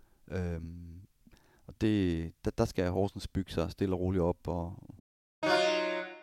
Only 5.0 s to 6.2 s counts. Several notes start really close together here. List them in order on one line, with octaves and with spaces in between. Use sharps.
D#4 F#3 F4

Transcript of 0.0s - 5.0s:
Øh, og det, der, der skal Horsens bygge sig stille og roligt op og,